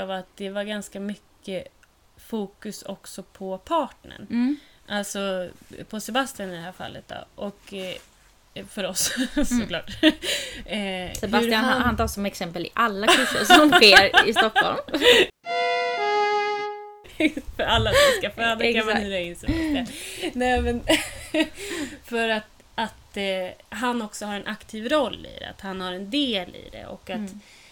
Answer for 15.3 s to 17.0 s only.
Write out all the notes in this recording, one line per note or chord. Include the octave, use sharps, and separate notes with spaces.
B4 F5
G#4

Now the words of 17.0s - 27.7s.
för alla som ska föda kan man hyra in Sebastian. Nej men för att, att eh, han också har en aktiv roll i det. Att han har en del i det. Och att Mm.